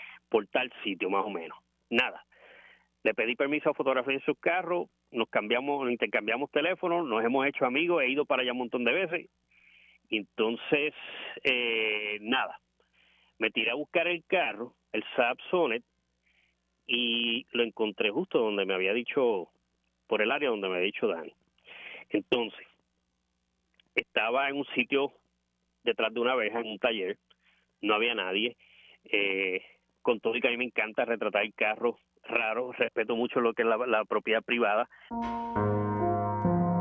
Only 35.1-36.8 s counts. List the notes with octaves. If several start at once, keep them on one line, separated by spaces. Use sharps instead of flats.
A#3
G#2
F4
F3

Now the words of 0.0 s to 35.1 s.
por tal sitio más o menos. Nada. Le pedí permiso a fotografiar su carro, nos cambiamos, intercambiamos teléfonos, nos hemos hecho amigos, he ido para allá un montón de veces. Entonces, eh, nada, me tiré a buscar el carro, el Saab Sonnet, y lo encontré justo donde me había dicho, por el área donde me había dicho Dani. Entonces, estaba en un sitio detrás de una abeja, en un taller, no había nadie. Eh, con todo y que a mí me encanta retratar carros raros, respeto mucho lo que es la, propiedad privada